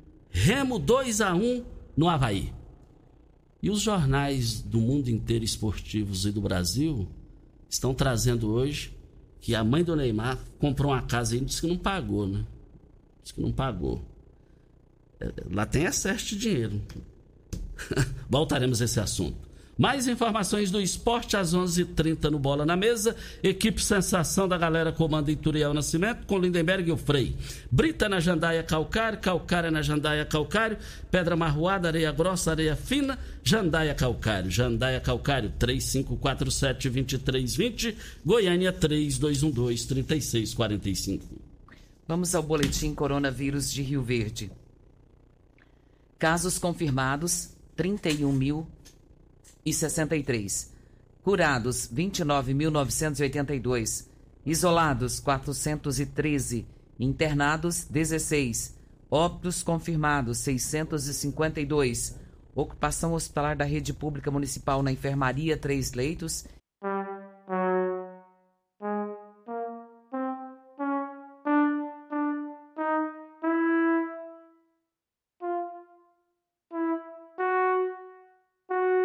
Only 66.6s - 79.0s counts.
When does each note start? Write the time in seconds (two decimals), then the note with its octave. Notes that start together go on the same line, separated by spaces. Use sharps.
66.83 G3
67.50 F#3
68.82 G#3
69.47 A#3
70.13 C4
70.79 C#4
71.46 D4
72.11 D4
72.77 D#4
73.43 E4
75.42 F4
76.72 E4
77.39 F#4
78.70 F#4